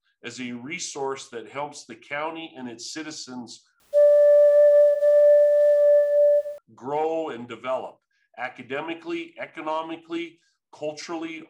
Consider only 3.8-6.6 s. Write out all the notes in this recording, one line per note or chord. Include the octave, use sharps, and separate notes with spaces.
D5
D5